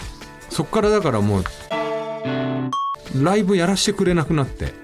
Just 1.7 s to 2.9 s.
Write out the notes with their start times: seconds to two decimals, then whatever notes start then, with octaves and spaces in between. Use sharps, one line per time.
1.71 D3 A3 E5
2.25 C3 D4 F#4
2.73 C#6